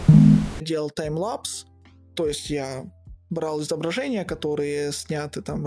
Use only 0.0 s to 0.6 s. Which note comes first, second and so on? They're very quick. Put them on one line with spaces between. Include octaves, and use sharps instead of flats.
D#3 G#3 B3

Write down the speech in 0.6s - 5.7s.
делал таймлапс, то есть я брал изображения, которые сняты там